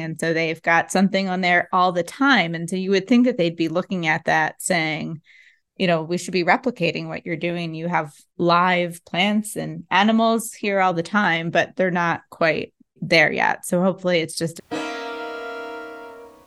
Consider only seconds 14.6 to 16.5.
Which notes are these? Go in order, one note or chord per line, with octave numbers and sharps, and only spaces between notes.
A#3 B3 C#4 D#4 A#4 E5 F5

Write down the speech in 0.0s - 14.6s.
And so they've got something on there all the time. And so you would think that they'd be looking at that saying, you know, we should be replicating what you're doing. You have live plants and animals here all the time, but they're not quite there yet. So hopefully it's just